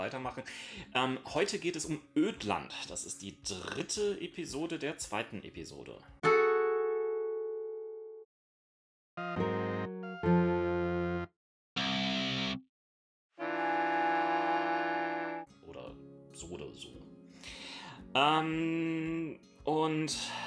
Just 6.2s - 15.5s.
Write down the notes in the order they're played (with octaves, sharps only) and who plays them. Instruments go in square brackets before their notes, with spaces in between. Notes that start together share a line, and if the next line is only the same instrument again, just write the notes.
[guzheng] F#4 G#4 A4 F#5
[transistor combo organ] F3 D#5 F5
[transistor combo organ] G#2 C4 D#4 [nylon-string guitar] F#3 A#4
[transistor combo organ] F5
[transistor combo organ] F2 F4 [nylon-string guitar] F3 A4
[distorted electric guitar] C2
[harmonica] E3 D4 F4
[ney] G#5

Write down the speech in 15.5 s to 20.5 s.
Oder so oder so. Ähm, und